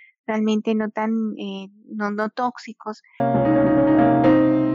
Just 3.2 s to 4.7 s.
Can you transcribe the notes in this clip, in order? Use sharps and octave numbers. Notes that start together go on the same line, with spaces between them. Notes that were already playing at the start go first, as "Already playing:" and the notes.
Already playing: C3 A#3 C#4
C#2 C#4
D#4
C#4
C#2 D#4
C#4
D#4
C3 A#3 C#4
C4 D#4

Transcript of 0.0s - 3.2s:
realmente no tan, eh, no, no tóxicos,